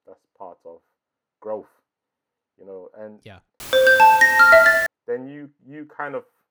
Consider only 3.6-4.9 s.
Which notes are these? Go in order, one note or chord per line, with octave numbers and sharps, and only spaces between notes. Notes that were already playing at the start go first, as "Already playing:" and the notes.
C5
G6
A5
A#6
F6
E5
A6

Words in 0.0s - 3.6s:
That's part of growth. You know, and yeah